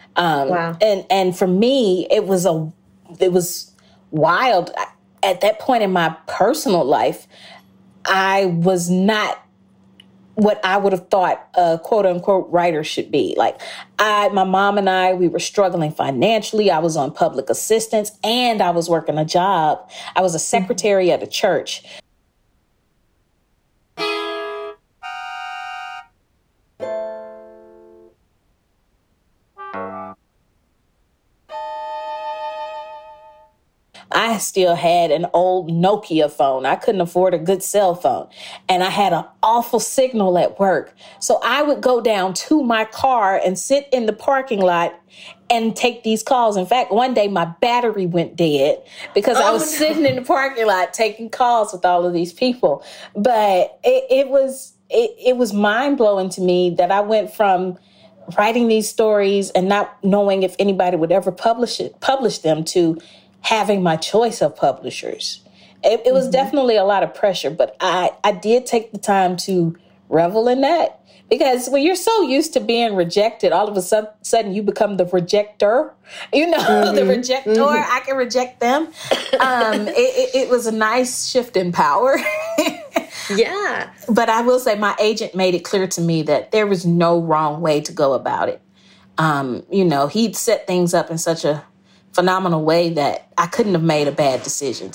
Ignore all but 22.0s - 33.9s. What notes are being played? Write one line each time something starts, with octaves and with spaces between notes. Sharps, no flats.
A#3 E4 G#4
F#5 G5 A#5 D#6 F6
A3 F4 C5 A5
G4 G#5
G2 A#4 C#5 E5 C#6
F#5 G#5 D6
D#5 A5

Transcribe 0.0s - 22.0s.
Um, wow. And and for me, it was a it was wild. At that point in my personal life, I was not what I would have thought a quote unquote writer should be. Like I, my mom and I, we were struggling financially. I was on public assistance and I was working a job. I was a mm-hmm. secretary at a church.